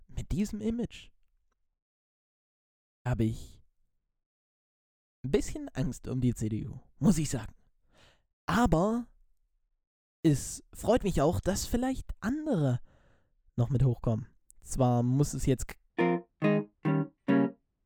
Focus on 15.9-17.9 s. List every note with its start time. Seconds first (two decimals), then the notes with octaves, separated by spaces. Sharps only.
15.99 F3 C4 F4 A#4
16.42 D#3 G#3 D#4
16.85 D#3 G3 C#4
17.28 C#3 G3 A#3 C#4